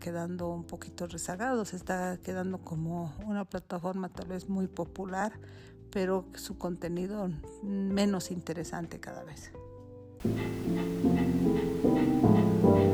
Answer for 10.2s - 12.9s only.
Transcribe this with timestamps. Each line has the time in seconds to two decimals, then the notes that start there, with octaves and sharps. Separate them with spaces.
10.24 A2 E3 G3 C4 F4
10.65 F3 A3 C#4 E4
11.04 E2 C3 F3 A#3 C#4
11.43 E3 A3 C4 E4 G#4
11.84 C3 D#3 G3 B3 E4
12.23 A2 F3 G#3
12.63 G2 E3 G3 A#3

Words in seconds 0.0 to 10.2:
quedando un poquito rezagado, se está quedando como una plataforma tal vez muy popular, pero su contenido menos interesante cada vez.